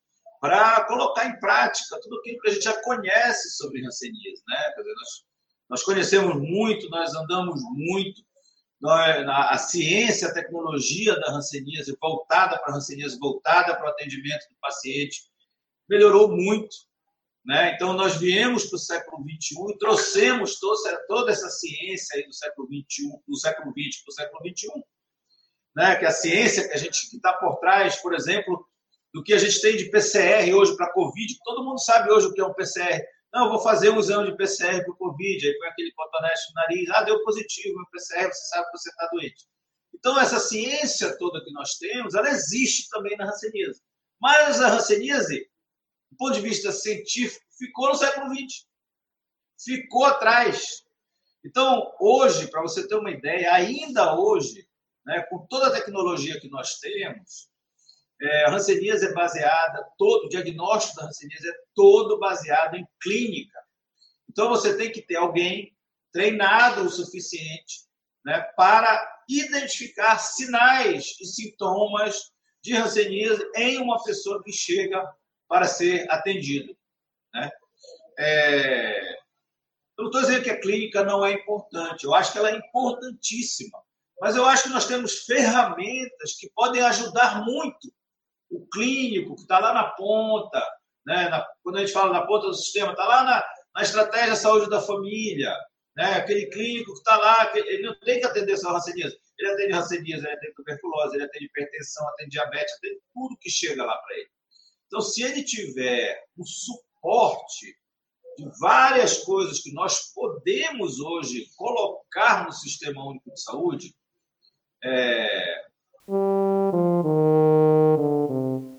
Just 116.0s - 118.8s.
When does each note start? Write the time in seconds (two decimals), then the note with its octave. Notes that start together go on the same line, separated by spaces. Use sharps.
116.10 G3
116.73 F3
117.05 D#3
117.98 D3
118.29 C3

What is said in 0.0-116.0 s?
para colocar em prática tudo aquilo que a gente já conhece sobre rancenias. Né? Nós, nós conhecemos muito, nós andamos muito, a ciência, a tecnologia da hanseníase, voltada para a hanseníase, voltada para o atendimento do paciente, melhorou muito. Né? Então, nós viemos para o século XXI e trouxemos toda essa ciência do século do século XX para o século XXI. Né? Que a ciência que a gente está por trás, por exemplo, do que a gente tem de PCR hoje para Covid, todo mundo sabe hoje o que é um PCR. Não, vou fazer um exame de PCR para o Covid, aí põe aquele cotonete no nariz, ah, deu positivo meu PCR, você sabe que você está doente. Então, essa ciência toda que nós temos, ela existe também na ranceníase. Mas a ranceníase, do ponto de vista científico, ficou no século XX. Ficou atrás. Então, hoje, para você ter uma ideia, ainda hoje, né, com toda a tecnologia que nós temos, é, hanseníase é baseada, todo o diagnóstico da hanseníase é todo baseado em clínica. Então, você tem que ter alguém treinado o suficiente né, para identificar sinais e sintomas de hanseníase em uma pessoa que chega para ser atendido. Né? É... Eu não estou dizendo que a clínica não é importante, eu acho que ela é importantíssima, mas eu acho que nós temos ferramentas que podem ajudar muito o clínico que está lá na ponta, né? Na, quando a gente fala na ponta do sistema, está lá na, na estratégia de saúde da família, né? aquele clínico que está lá, que, ele não tem que atender só ranceníase, ele atende ranceníase, ele atende tuberculose, ele atende hipertensão, atende diabetes, atende tudo que chega lá para ele. Então, se ele tiver um suporte de várias coisas que nós podemos hoje colocar no Sistema Único de Saúde, é,